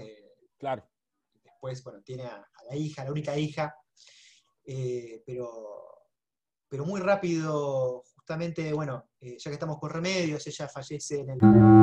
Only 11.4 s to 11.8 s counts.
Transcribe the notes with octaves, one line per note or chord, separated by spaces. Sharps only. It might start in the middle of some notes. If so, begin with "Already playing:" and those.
A2 G#3
A#2
A2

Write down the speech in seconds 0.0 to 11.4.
Eh, claro. después, bueno, tiene a, la hija, la única hija, eh, pero, pero muy rápido, justamente, bueno, eh, ya que estamos con remedios, ella fallece en el